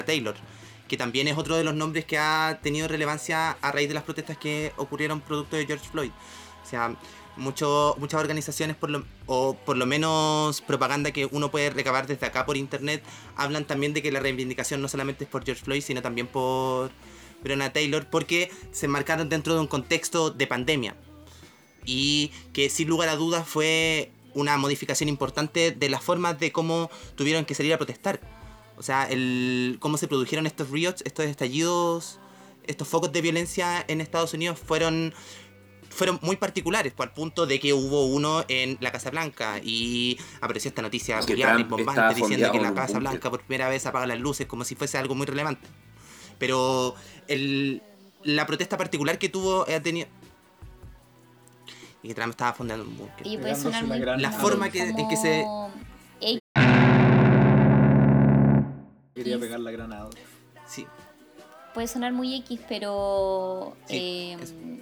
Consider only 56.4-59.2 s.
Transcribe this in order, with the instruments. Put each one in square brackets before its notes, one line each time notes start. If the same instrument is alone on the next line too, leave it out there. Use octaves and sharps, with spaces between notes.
[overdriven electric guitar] C#2 B2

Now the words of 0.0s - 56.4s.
Taylor, que también es otro de los nombres que ha tenido relevancia a raíz de las protestas que ocurrieron producto de George Floyd. O sea, mucho, muchas organizaciones, por lo, o por lo menos propaganda que uno puede recabar desde acá por internet, hablan también de que la reivindicación no solamente es por George Floyd, sino también por Breonna Taylor, porque se marcaron dentro de un contexto de pandemia. Y que sin lugar a dudas fue una modificación importante de las formas de cómo tuvieron que salir a protestar. O sea, el, cómo se produjeron estos riots, estos estallidos, estos focos de violencia en Estados Unidos fueron fueron muy particulares, por al punto de que hubo uno en la Casa Blanca y apareció esta noticia bombante diciendo que la Casa Blanca por primera vez apaga las luces como si fuese algo muy relevante. Pero el, la protesta particular que tuvo ha tenido y que Trump estaba fundando un búnker. Y puede sonar muy la, forma que, en que se... X.